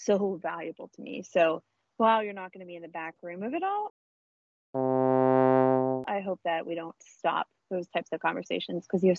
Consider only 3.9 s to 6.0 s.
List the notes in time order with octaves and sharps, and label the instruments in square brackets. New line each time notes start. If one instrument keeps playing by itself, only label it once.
[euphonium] C3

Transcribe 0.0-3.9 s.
so valuable to me. So while you're not going to be in the back room of it all